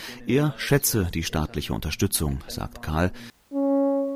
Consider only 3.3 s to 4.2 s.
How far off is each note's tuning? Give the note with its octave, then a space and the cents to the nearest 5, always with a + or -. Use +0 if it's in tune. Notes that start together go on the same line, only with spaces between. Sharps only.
C#4 -5